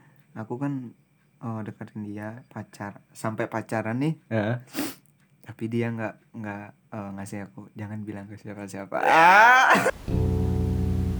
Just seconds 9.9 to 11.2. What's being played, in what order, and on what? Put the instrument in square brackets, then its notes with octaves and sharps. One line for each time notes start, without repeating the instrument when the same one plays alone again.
[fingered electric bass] B1 F2